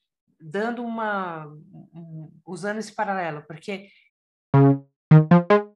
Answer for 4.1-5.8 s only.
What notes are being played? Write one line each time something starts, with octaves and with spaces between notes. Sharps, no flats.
C#3
D#3
F3
G#3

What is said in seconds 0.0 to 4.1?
dando uma, um, usando esse paralelo, porque